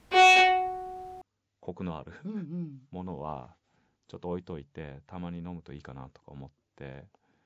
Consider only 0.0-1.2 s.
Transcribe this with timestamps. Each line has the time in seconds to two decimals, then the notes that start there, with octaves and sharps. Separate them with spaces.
0.12 F#4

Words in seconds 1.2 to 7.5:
コクのあるものはちょっと置いといてたまに飲むといいかなとか思って